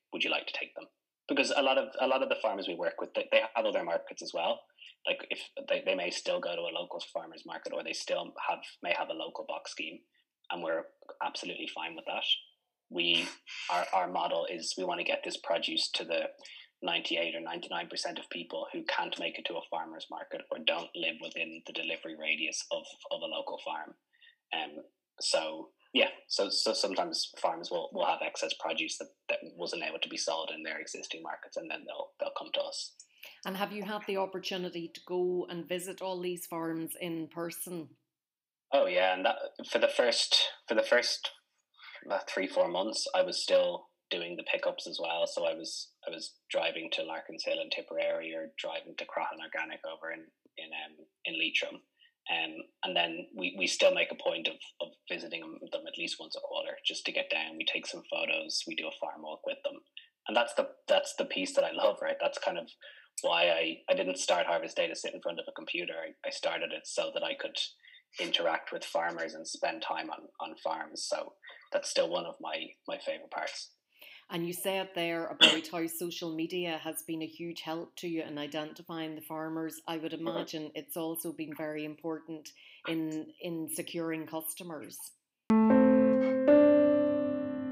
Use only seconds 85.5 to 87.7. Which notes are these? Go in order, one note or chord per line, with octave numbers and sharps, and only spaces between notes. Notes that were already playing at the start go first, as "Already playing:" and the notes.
Already playing: A3
C4
D4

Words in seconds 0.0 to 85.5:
Would you like to take them?" Because a lot of a lot of the farmers we work with, they, they have other markets as well. Like if they, they may still go to a local farmers market or they still have may have a local box scheme and we're absolutely fine with that. We our, our model is we want to get this produce to the 98 or 99% of people who can't make it to a farmer's market or don't live within the delivery radius of, of a local farm. Um, so yeah so so sometimes farms will, will have excess produce that, that wasn't able to be sold in their existing markets and then they'll they'll come to us and have you had the opportunity to go and visit all these farms in person? Oh yeah, and that for the first for the first uh, three four months, I was still doing the pickups as well. So I was I was driving to Larkins Hill and Tipperary or driving to Croghan Organic over in in um, in Leitrim. Um, and then we, we still make a point of, of visiting them at least once a quarter just to get down. We take some photos, we do a farm walk with them, and that's the that's the piece that I love. Right, that's kind of why I, I didn't start Harvest Day to sit in front of a computer. I, I started it so that I could interact with farmers and spend time on, on farms. So that's still one of my, my favorite parts. And you said there about how social media has been a huge help to you in identifying the farmers. I would imagine it's also been very important in in securing customers.